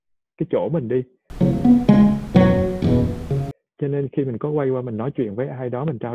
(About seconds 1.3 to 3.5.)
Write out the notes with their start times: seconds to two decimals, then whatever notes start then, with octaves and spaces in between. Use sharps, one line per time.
1.40 E1 E2 C#3 F#3
1.65 B3
1.88 E1 E2 C#3 G#3
2.34 F#1 E2 B2 F#3
2.82 F#1 E2 B2
3.31 C#3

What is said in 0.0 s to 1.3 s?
cái chỗ mình đi.